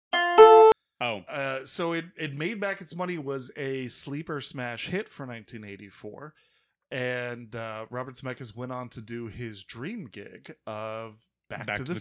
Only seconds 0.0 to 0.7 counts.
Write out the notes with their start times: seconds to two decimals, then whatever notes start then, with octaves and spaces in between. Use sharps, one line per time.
0.13 F4
0.38 A4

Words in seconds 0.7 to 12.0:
Oh, Uh, so it it made back its money was a sleeper smash hit for 1984, and uh, Robert Zemeckis went on to do his dream gig of Back, to, the,